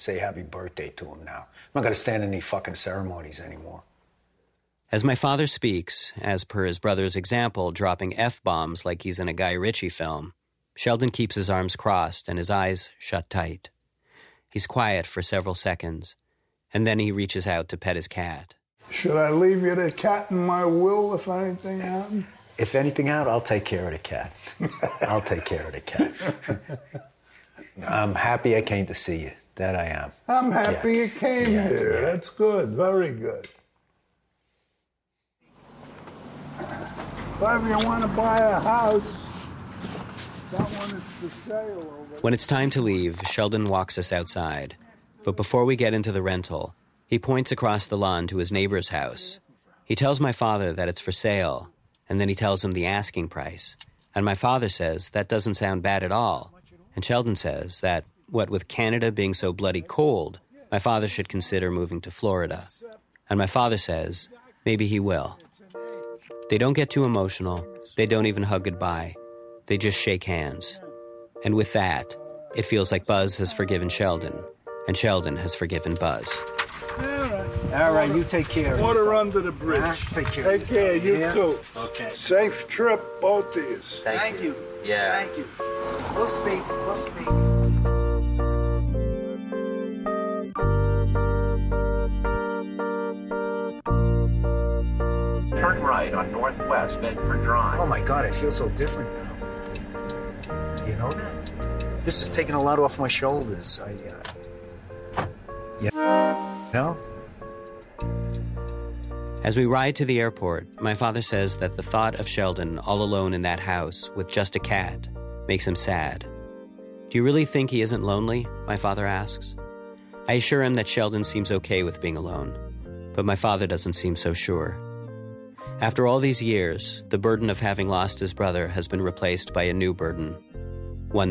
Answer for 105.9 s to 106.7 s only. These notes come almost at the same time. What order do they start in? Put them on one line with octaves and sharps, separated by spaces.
D#4 A#4 C4 G3